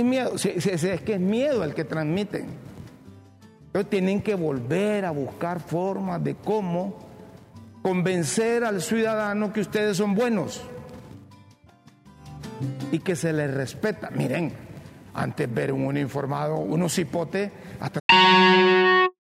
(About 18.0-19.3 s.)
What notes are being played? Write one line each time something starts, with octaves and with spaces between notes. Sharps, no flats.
F#4 A#5